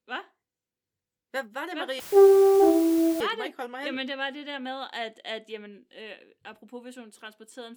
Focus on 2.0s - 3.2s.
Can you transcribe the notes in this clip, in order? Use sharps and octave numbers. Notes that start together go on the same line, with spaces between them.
G4
E4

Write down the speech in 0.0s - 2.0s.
Hvad? Hvad var det, Hvad Marie?